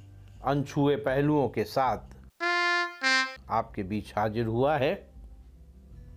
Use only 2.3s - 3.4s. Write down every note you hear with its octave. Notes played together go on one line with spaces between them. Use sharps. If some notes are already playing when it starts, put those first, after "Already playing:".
F4
C4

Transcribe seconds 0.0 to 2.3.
अनछुए पहलुओं के साथ